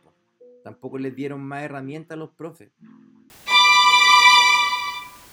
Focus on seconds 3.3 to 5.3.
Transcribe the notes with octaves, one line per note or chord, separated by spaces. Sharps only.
B5 D6